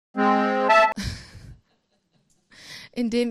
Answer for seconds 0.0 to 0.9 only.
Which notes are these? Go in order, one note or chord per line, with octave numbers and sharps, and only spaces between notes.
G#3 C4
E5 A5